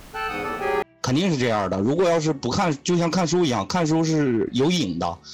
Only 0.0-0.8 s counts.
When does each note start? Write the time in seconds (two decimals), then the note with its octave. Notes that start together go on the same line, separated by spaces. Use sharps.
0.14 A4 G5 A5 F#6
0.29 E2 G#2 F#5 D#6
0.44 D#2 A2 A4 D5
0.61 A2 F#3 G4 G#4 G5 G#5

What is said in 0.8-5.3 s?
肯定是这样的。如果要是不看，就像看书一样，看书是有瘾的，